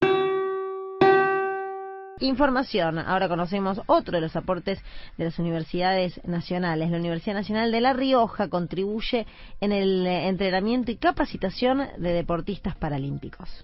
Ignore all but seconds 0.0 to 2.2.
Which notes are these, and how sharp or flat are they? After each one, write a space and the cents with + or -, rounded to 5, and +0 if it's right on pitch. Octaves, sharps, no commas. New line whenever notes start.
G4 -40
G4 -25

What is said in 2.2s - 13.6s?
Información, ahora conocemos otro de los aportes de las universidades nacionales la Universidad Nacional de La Rioja contribuye en el eh, entrenamiento y capacitación de deportistas paralímpicos.